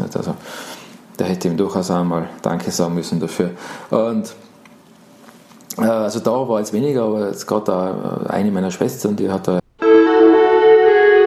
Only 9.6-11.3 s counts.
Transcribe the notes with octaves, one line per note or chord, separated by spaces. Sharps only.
E4 A4
E4
F#4
E4
F#4 A4
G#4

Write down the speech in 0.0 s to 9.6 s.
Also der hätte ihm durchaus einmal Danke sagen müssen dafür. Und äh, also da war jetzt weniger, aber jetzt gerade eine meiner Schwestern, die hat da